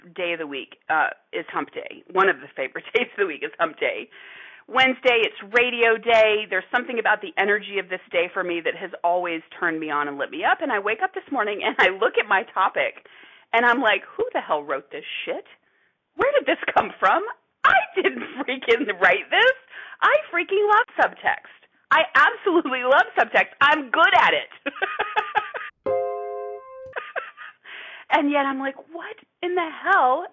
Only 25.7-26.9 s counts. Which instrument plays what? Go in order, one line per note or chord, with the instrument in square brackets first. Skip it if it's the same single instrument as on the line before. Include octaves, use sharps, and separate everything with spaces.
[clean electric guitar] G#4 F5 [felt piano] C5